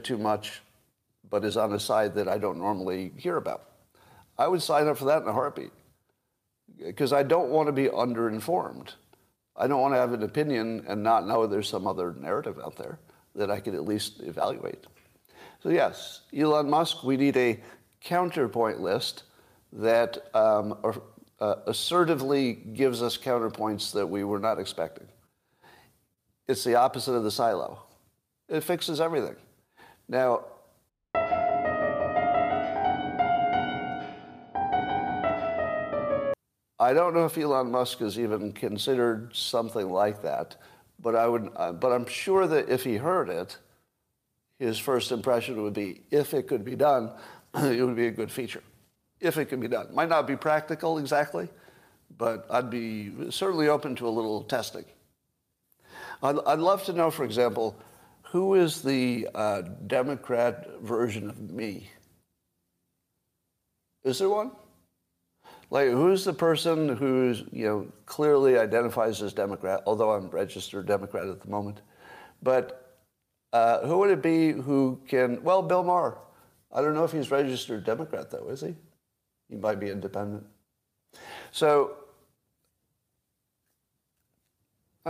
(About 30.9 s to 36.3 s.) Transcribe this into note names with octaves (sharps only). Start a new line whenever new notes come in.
E5
F5
E5
D#5
D5
D#5
F5
E5
F#5
G5
F#5
F5
F#5
G5
F#5
G5
F#5
E5
D#5
D5
C#5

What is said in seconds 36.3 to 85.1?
I don't know if Elon Musk has even considered something like that, but I would. Uh, but I'm sure that if he heard it, his first impression would be, if it could be done, it would be a good feature if it can be done. Might not be practical exactly, but I'd be certainly open to a little testing. I'd, I'd love to know, for example, who is the uh, Democrat version of me? Is there one? Like, who's the person who's, you know, clearly identifies as Democrat, although I'm registered Democrat at the moment. But uh, who would it be who can, well, Bill Maher. I don't know if he's registered Democrat, though, is he? He might be independent. So, I